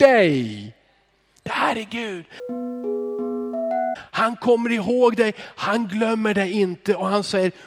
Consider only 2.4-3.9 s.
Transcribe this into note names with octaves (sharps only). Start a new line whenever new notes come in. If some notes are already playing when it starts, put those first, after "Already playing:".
Already playing: B4
B3
G#4
B3
B3 E5
F#5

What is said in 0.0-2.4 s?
dig. Det här är Gud.